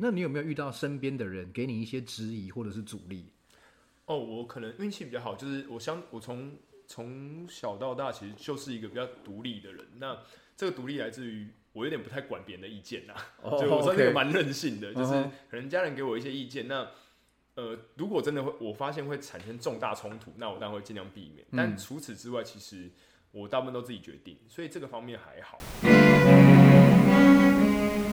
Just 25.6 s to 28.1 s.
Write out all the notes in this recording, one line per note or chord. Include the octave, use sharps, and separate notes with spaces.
D3 G3 A3 A#3 F4 B4
C#3 F3 F#3 G#3 B3
G3 B3 C#4
G#3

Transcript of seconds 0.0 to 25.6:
那你有没有遇到身边的人给你一些质疑或者是阻力？哦，我可能运气比较好，就是我相我从从小到大其实就是一个比较独立的人。那 这个独立来自于我有点不太管别人的意见呐、哦 所以我算是 OK 一个蛮任性的，就是 可能家人给我一些意见，那呃，如果真的会我发现会产生重大冲突，那我当然会尽量避免。嗯但除此之外，其实我大部分都自己决定，所以这个方面还好。